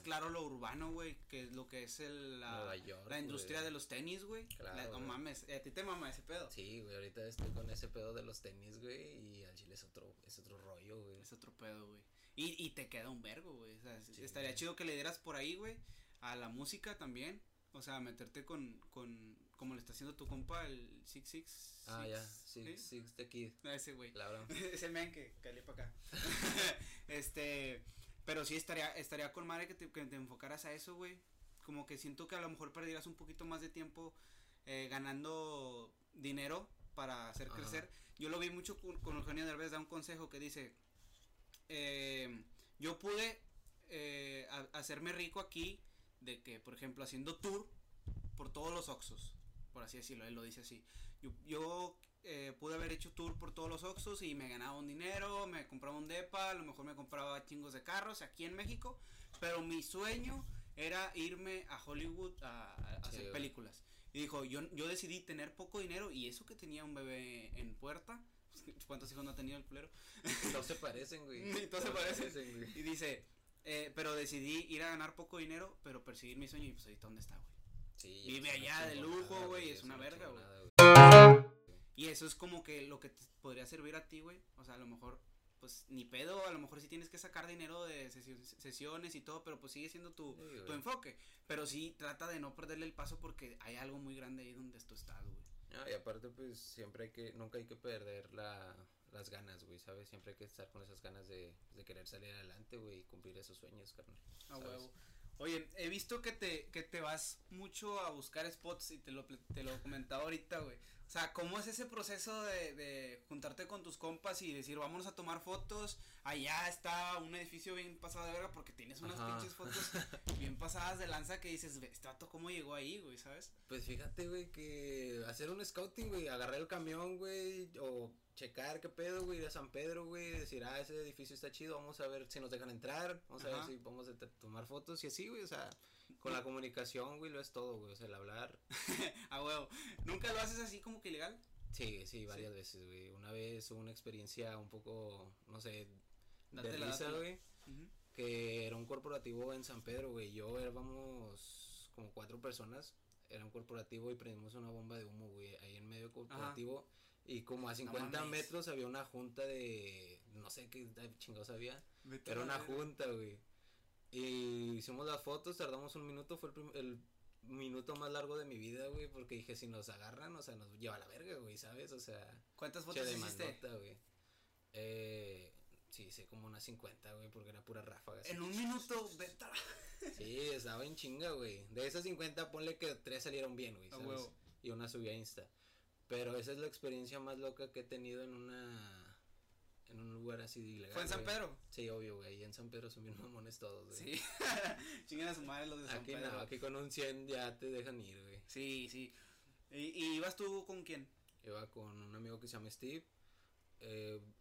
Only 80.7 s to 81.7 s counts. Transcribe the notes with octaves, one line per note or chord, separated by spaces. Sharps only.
F3
C#3
G#3